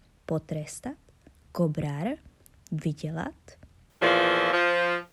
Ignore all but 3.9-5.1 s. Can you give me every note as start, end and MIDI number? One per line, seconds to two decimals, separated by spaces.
4.02 4.50 40
4.02 4.50 46
4.02 4.50 52
4.02 4.50 53
4.53 4.95 53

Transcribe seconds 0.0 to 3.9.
potrestat, kobrar, vydělat,